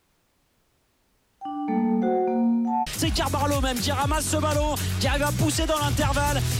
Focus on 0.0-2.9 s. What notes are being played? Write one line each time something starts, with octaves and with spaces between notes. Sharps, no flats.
D4 G5
G3 A3 A#3 A4
F#4 C5 F#5
A#3
F#5 A5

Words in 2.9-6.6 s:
C'est Carbarlo même qui ramasse ce ballon, qui arrive à pousser dans l'intervalle,